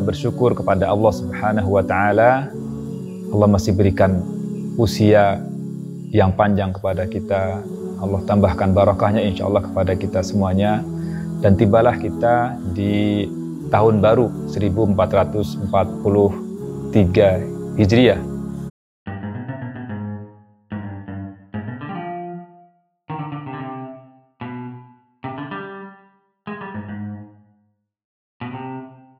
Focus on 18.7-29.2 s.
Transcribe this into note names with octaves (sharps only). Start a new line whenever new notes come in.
G2
G#2
B2
C3
B2
B2
G#2
G#2
G2
G2
G#2
B2
D3
G3
F3
D#3
D3
D3
C3
D3
C3
B2
C3
D3
G3
G#3
G3
G#2
G#2
B2
C3